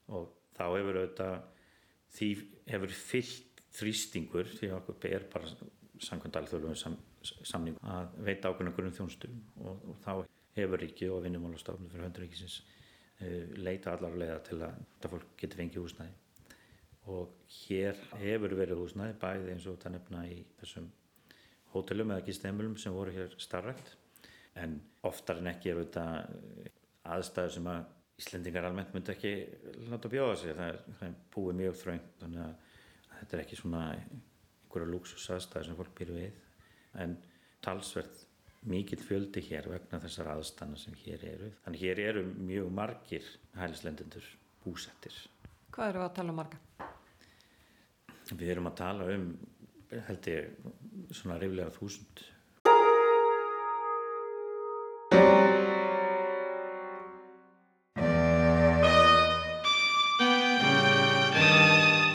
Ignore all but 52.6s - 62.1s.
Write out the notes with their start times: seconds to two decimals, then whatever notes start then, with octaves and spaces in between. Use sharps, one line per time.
52.65 G#4 A#4 A#5
55.11 F#3 G3 C4 D5
57.96 E2 D5
58.82 A#2 B4 D#5
59.64 D6
60.19 B3 G5
60.58 A2 C#3 G3
61.34 G2 D#3 A5 D#6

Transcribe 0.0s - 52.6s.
og þá hefur auðvitað, því hefur fyllt þrýstingur því okkur ber bara samkvæmt alþjóðlega sam, samning að veita ákveðna grunn þjónstum og, og þá hefur ríki og vinnumálastofnum fyrir hönduríkisins leita allar leiða til að þetta fólk getur fengið húsnæði. Og hér hefur verið húsnæði bæði eins og þetta nefna í þessum hótelum eða gísteimulum sem voru hér starrækt en oftar en ekki er þetta aðstæður sem að Íslendingar almennt myndi ekki láta bjóða sig. Það er, það búið mjög þröngt þannig að þetta er ekki svona einhverja luxus aðstæður sem fólk býr við. En talsvert mikill fjöldi hér vegna þessar aðstanna sem hér eru. Þannig hér eru mjög margir hælislendendur búsettir. Hvað eru að tala um marga? Við erum að tala um, held ég, svona reyflega þúsund,